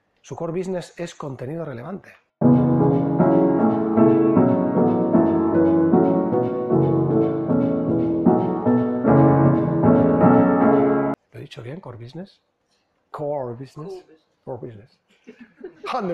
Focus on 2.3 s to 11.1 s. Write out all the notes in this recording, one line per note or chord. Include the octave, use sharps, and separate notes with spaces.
F#1 E2 B2 B3
E1 E2 C#3
C#2 C#3 F#3 C#4 E4
B1 A2 A3
C#2 B2 A3 E4
B2 F#3 C#4
A1 A2 F#3 B3
F#2 F#3 A3 E4 A4
F#2 E3 C#4 E4 B4
A1 A2 F#3 C#4 F#4
B2 B3 F#4
F#1 F#2 E3 A3 F#4
A1 A2 A3
E2 B2 A3 C#4
E1 E2 E3 B3
B1 A2 F#3 A3 F#4
B2 B3 A4
F#1 E2 E3 A3 C#4
E1 E2 E3
E1 E2 B2 A3 C#4
B1 B2 F#3 C#4 A4
C#2 C#3 A3